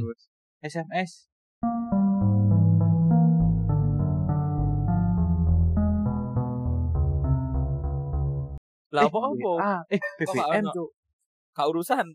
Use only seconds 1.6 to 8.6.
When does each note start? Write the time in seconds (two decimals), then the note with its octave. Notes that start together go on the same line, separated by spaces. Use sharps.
1.63 A#3
1.92 G3
2.21 G#2
2.51 E3
2.81 E3
3.11 A#3
3.40 G#1
3.69 D3
3.99 F#2
4.29 D3
4.58 G#1
4.88 F3
5.18 E2
5.47 E1
5.77 G#3
6.06 B2
6.36 B2
6.65 E2
6.95 C#2
7.24 C3
7.54 C#2
7.84 C#2
8.13 C#2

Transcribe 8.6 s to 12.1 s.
Lah apa apa? Ah, eh BBM tuh. Gak urusan